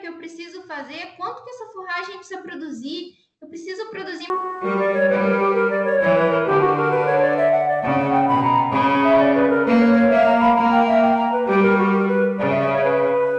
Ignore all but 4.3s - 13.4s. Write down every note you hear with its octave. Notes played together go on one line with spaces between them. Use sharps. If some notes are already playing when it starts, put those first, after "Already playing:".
Already playing: F#4
G3 A#4
D5
C#5
G3 B4
A#4
G4
A#4
D5
C#5
E3 C#5
B4
A#4
D3 G4
F#4
A#4
B4
C#5
D5
E5
F#5
D5
C#3 F#5
F#5
G5
B2 B5
A#5
C#3 B5
B5
E5
D5
B4
A#4
A#3 B4
C#5
C#5
A#3 E5
A#5
B5
A#3 A#5
G5
E5
G5
A#5
B4
G3 G4
A#4
F#4
A#4
B4
C#3 D5
E5
E5
C#5
B4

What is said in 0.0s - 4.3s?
que eu preciso fazer? Quanto que essa forragem precisa produzir? Eu preciso produzir